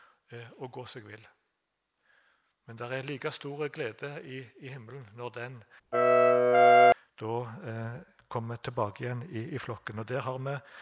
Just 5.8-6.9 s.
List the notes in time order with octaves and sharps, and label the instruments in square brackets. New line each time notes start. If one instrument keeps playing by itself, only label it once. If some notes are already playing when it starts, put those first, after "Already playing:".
[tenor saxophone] B2 [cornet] E5
[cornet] F5